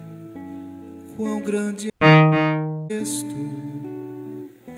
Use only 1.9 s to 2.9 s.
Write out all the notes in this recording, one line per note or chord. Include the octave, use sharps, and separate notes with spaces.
D#3
D#3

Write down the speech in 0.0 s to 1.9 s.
Quão grande